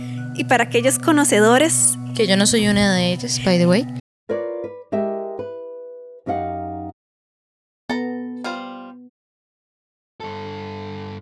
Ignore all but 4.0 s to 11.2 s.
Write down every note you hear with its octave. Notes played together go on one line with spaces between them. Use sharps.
F4 A#4 B4 C#5 D5
B4
G#3 G4 A#4 E5
B4
F#2 D#4 G4 F5 F#5
B3 A4 A#5
G3 F4 C5
G2 A4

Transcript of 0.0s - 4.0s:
Y para aquellos conocedores... Que yo no soy una de ellas, by the way.